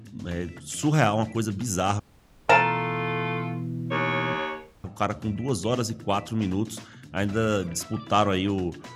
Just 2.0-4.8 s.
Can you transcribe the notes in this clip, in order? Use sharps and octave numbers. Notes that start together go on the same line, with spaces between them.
B2 E3 A3 F4 A4 A#4 A5
D#2 C#5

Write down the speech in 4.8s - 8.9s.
O cara com 2 horas e 4 minutos ainda disputaram aí o,